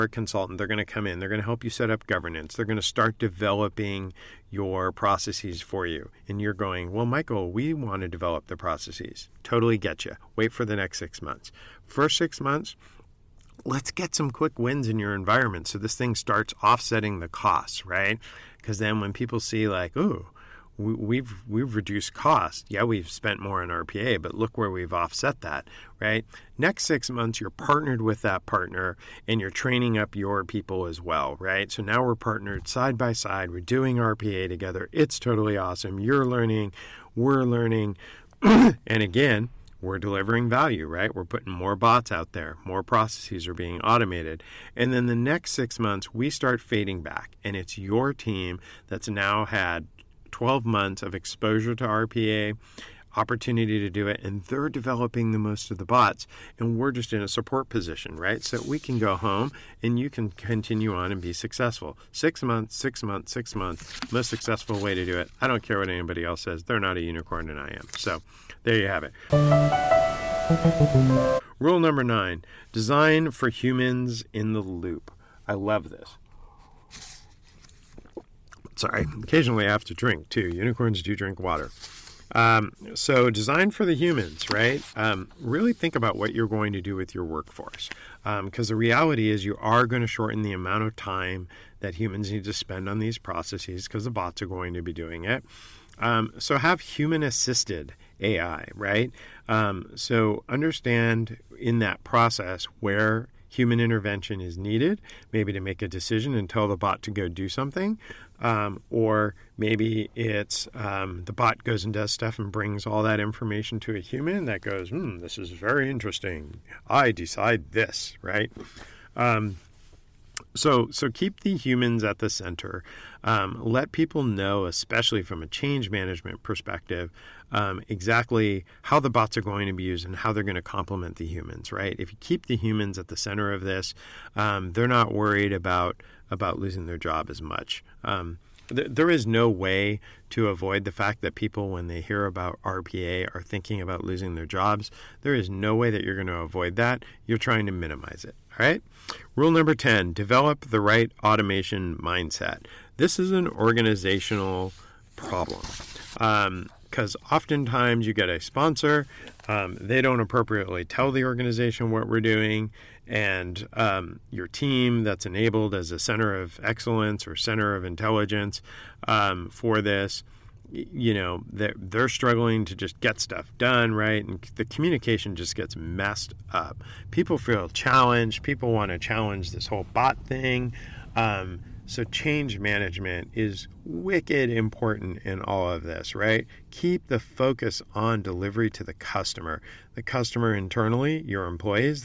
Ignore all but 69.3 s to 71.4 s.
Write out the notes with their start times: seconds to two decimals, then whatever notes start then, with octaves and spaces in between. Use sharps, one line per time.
69.32 D3 D5
69.51 E5
69.72 F#5
69.91 E5
70.50 E3
70.65 E3
70.80 D3
70.95 C3
71.10 C5
71.16 D5
71.24 C5